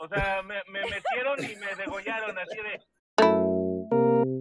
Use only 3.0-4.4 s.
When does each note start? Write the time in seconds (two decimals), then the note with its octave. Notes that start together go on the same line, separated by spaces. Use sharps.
3.18 F#2 A3 E4
3.92 C3 A#3 A#4